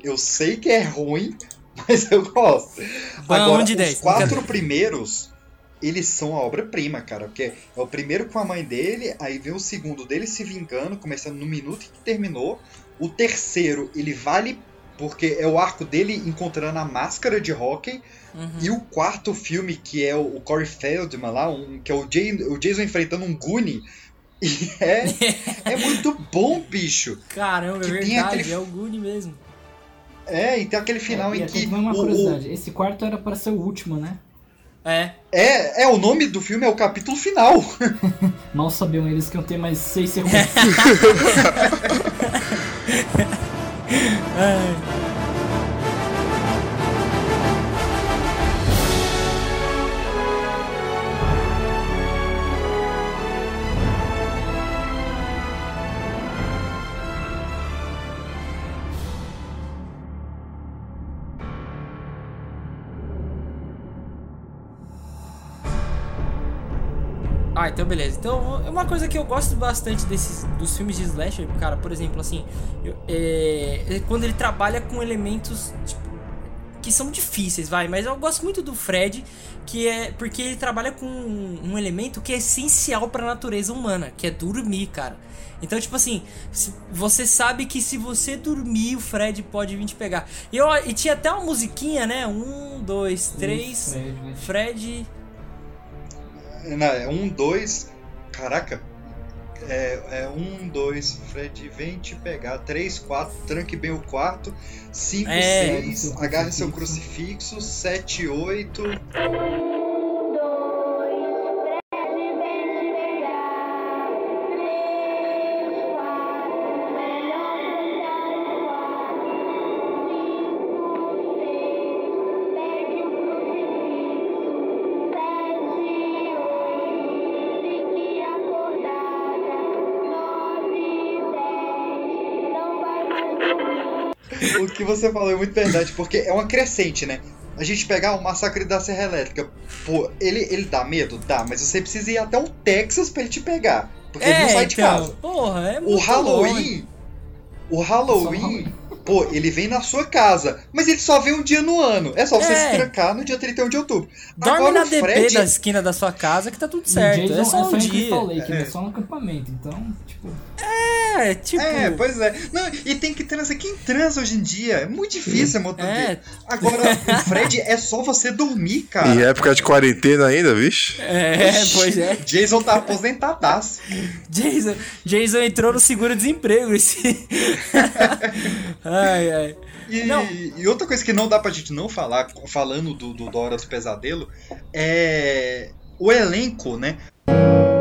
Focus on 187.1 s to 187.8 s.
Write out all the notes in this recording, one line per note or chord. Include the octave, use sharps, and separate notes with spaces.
G2 E3 A#3 C#4